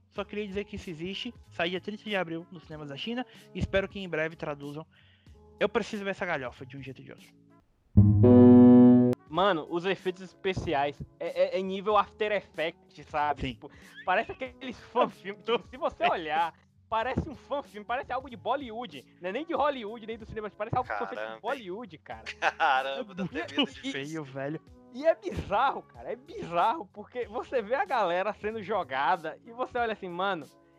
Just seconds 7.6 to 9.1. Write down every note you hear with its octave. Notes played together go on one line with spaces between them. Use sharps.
G#2
B2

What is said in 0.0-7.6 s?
Só queria dizer que isso existe. Sai dia 30 de abril nos cinemas da China. E espero que em breve traduzam. Eu preciso ver essa galhofa de um jeito ou de outro.